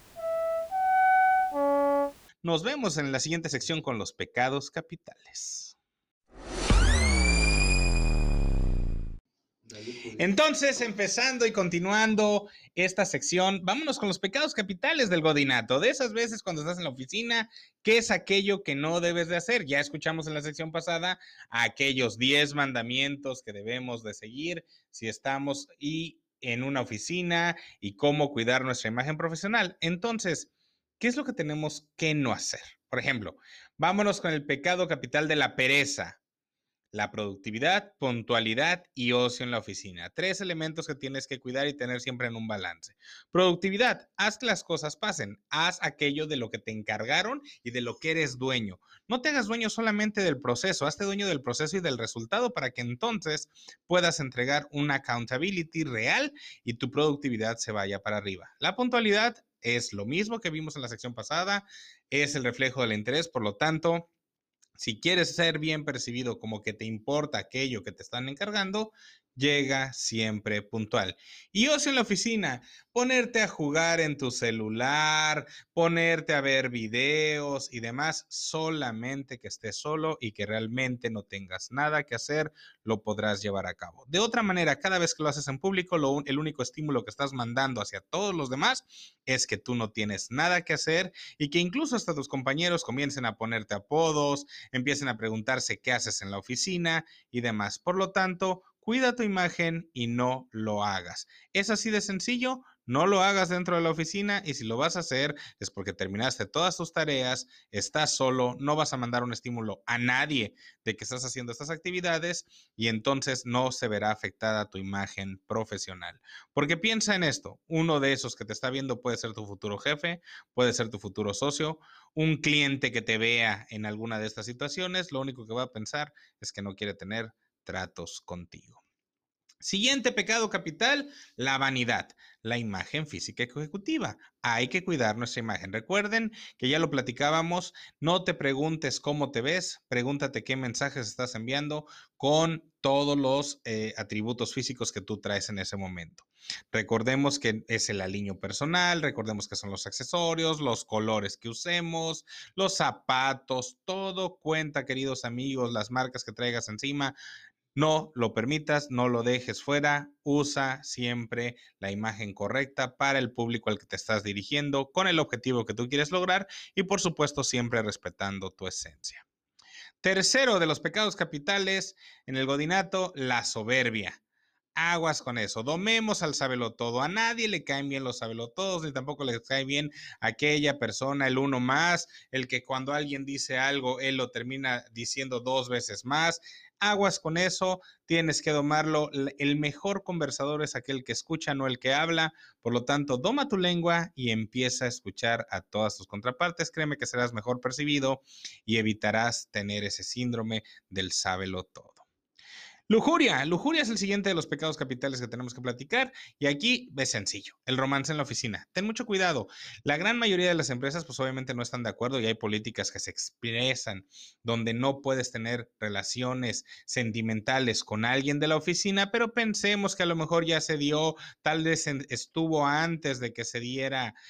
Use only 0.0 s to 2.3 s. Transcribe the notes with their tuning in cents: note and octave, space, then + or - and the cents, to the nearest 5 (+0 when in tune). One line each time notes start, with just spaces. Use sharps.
E5 -5
F#5 +30
C#4 +35